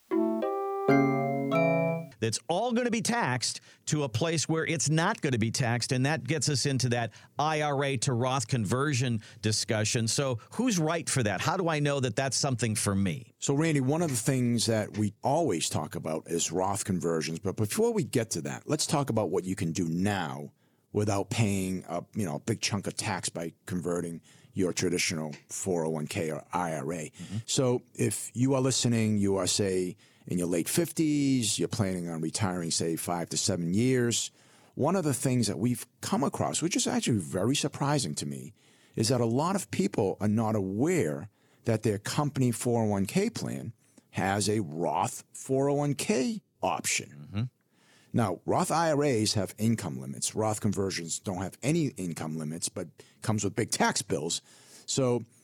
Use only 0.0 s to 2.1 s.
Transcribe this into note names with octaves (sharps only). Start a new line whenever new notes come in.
A3 E4 F#4
G4 C5 D#5
C#3 A#3 G#4 F6 G6 C7
E3 E5 C#6 E6 D7